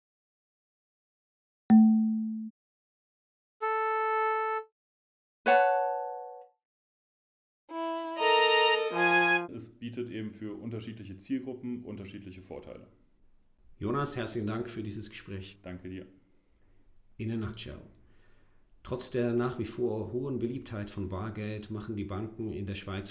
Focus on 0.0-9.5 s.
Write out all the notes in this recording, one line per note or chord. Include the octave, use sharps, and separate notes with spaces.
A3
A4
B4 C#5 F#5 A5
E4
A4 A#4 D#5 A#5
F3 G#5